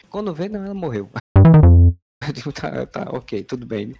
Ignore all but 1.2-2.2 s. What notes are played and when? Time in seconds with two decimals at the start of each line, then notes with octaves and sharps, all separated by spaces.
1.36 G2
1.45 E3
1.54 D#3
1.63 F2